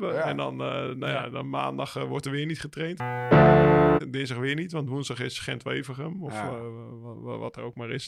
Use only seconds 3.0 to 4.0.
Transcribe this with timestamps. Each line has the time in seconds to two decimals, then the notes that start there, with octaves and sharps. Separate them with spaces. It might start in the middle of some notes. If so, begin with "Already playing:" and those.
Already playing: B2
3.31 D2 D3 F3 A3 D4